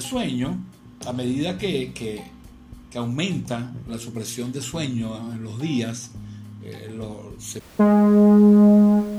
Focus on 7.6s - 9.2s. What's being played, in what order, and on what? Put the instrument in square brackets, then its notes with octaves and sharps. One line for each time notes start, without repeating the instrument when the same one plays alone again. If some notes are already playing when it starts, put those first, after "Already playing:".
[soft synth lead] G#3